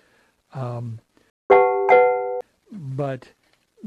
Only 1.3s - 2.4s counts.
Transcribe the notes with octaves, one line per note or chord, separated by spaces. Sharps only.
G4 B4 F#5 A5
B4 F#5 A5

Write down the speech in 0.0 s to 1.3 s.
Um,